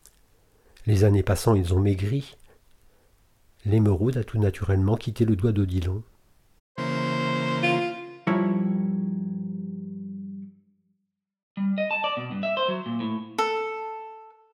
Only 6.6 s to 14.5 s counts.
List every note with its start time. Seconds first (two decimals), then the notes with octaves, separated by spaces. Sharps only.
6.78 C#3 E3 A#3 C5
7.63 F4
8.27 G2 F3 G3 E4 A#4 C#5
11.57 G3
11.78 D#5
11.91 A5
12.04 D5
12.17 B2
12.31 G2
12.43 E5
12.57 C5
12.68 F#3
12.86 A#2
13.00 A2
13.38 A4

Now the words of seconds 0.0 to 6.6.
Les années passant, ils ont maigri. L'émeraude a tout naturellement quitté le doigt d'Odilon.